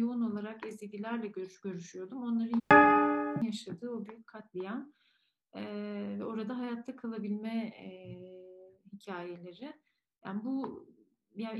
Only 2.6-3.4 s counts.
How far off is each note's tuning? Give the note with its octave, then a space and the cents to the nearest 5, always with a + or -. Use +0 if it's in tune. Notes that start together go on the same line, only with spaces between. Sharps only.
D4 +0 G#4 +0 G#5 +25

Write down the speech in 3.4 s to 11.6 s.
yaşadığı o büyük katliam e, ve orada hayatta kalabilme e, hikayeleri. Yani bu yani